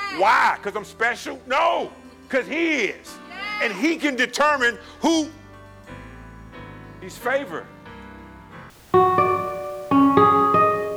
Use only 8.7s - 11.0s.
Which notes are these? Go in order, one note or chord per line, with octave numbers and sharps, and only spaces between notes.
F#4
D5
C#4
G#4
D#5